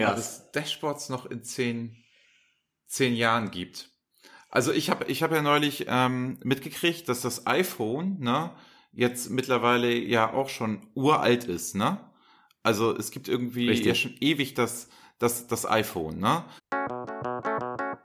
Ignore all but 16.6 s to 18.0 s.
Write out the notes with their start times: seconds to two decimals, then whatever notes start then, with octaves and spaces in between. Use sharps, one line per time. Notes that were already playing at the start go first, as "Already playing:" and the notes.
16.72 A3 C#4 F#4
16.90 B2
17.07 A3 C#4 F#4
17.24 B2
17.43 A3 C#4 F#4
17.61 B2
17.79 A3 C#4 F#4